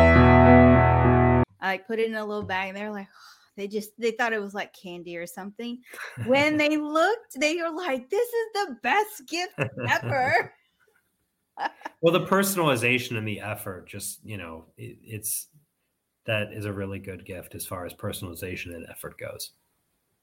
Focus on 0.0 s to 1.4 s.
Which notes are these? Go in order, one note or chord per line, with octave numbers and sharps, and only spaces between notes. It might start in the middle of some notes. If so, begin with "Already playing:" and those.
Already playing: E2 E5
B2
B3
B2
B2